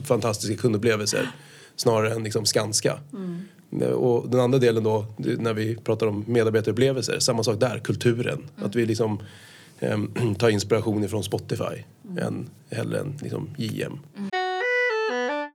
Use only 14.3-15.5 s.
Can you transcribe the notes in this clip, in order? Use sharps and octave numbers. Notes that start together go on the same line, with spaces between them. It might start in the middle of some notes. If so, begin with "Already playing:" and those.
F#4
B4
A4
B3
D4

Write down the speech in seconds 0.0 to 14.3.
fantastiska kundupplevelser. Snarare än liksom Skanska. Eh, Och den andra delen då, när vi pratar om medarbetarupplevelser, samma sak där, kulturen. Att vi liksom ehm, tar inspiration ifrån Spotify än, hellre än liksom JM.